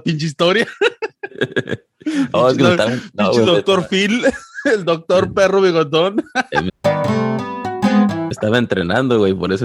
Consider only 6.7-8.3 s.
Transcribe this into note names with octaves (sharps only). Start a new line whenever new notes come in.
D#3 B3 D5
C3 A3
B3
F#4
G#3 B3 C4
E3 E4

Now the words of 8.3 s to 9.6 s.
estaba entrenando, güey, por eso